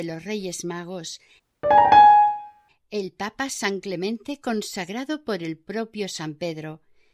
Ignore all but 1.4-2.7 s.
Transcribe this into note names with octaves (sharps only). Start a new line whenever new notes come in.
D5
G#5
A#5
G5
G#5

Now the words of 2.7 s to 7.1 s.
el Papa San Clemente consagrado por el propio San Pedro,